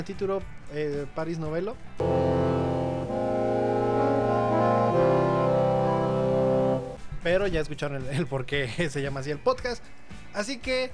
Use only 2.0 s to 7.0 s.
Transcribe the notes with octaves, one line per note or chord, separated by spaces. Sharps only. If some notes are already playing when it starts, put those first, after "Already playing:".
Already playing: F2 C3 E3
C4
A#2 G#3 C4
C#4
F4
E4
F4
C3 E3 G3 C4
E4